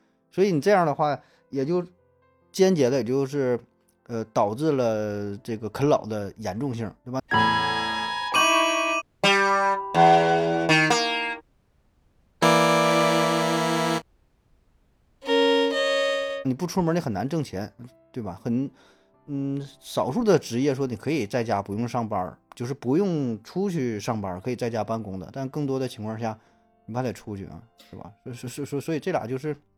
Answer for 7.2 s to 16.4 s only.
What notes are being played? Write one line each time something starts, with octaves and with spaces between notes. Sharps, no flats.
E2 A2 E3 G#5 A#5 B5 G#6
D#4 E4 C#6 D6 G6 D#7 F#7
G3
E2
D#3
A#3
E3 A#3 E4 D5
C#4 A#4
C#5 D#5